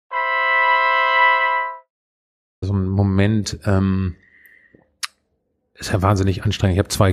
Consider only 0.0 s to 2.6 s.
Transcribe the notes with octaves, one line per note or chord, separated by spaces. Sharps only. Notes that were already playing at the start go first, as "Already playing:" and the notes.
C5 E5 B5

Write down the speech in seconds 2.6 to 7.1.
so einen Moment, ähm, ist ja wahnsinnig anstrengend. Ich habe zwei